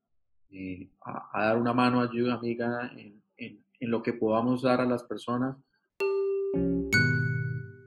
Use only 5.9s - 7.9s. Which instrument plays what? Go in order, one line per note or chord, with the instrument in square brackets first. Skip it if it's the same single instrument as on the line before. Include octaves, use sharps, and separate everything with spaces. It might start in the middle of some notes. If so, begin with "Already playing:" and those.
[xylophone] G4
[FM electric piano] C2 F3 C#4
[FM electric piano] G#2 B2 D#3 [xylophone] F#6 C#7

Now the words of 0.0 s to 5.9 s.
eh, a, dar una mano, ayuda amiga en, lo que podamos dar a las personas,